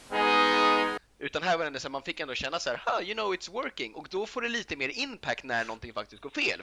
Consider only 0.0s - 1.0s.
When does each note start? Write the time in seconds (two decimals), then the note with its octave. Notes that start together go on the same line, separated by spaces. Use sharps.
0.12 G#3 B3 D#4 G#4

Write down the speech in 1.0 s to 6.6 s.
Utan här var det ändå så här, man fick ändå känna så här, huh, you know it's working. Och då får det lite mer impact när någonting faktiskt går fel.